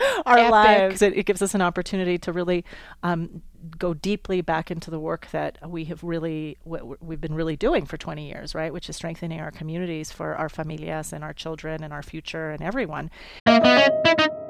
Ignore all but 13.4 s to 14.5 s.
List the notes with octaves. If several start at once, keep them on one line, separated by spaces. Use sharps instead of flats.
A#3 E5
B3 D#5
C#4 D#5
E4
D#4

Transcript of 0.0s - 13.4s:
our epic- lives, it, it gives us an opportunity to really um, go deeply back into the work that we have really what w- we've been really doing for 20 years right which is strengthening our communities for our familias and our children and our future and everyone